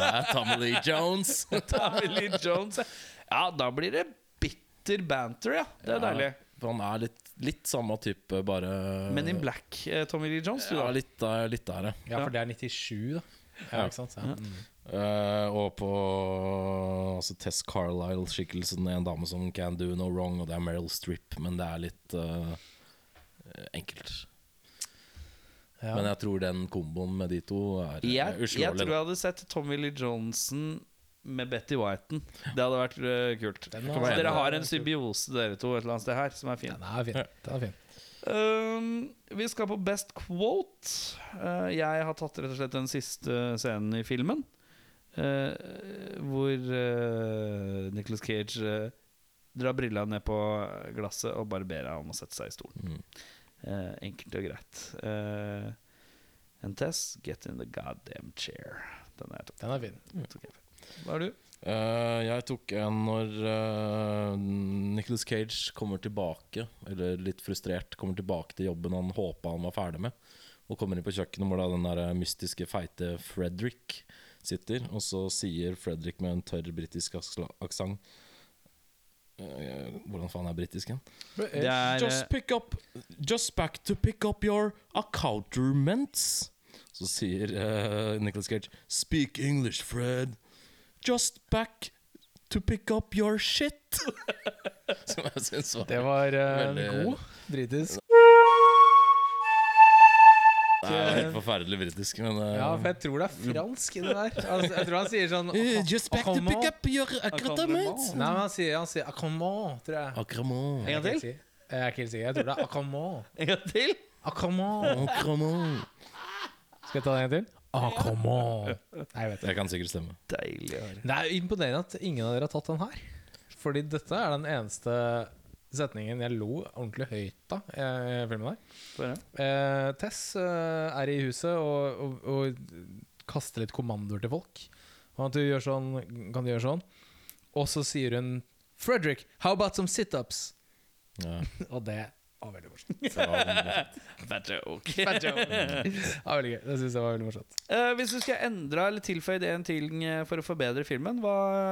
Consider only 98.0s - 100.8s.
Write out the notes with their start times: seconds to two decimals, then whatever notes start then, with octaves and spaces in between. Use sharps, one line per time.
98.11 A#4
98.44 C#6
99.41 A5